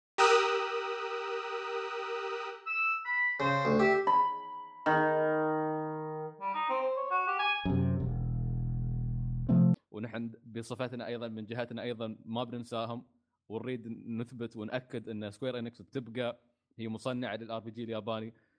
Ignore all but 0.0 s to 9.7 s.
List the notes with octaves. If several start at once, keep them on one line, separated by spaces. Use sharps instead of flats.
G4 A#4 D#6 E6 F#6
E6
B5
C#3 C5
D2
G4 E5
B5
D#3
G3
D#4
C4
C5
C#5
F#4
G4
G#5
F#2 C3
E1
C3 F3 A3 C4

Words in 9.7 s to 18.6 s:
ونحن بصفتنا أيضا من جهتنا أيضا ما بننساهم ونريد نثبت ونأكد أن سكوير انكس بتبقى هي مصنعة لل RPG الياباني.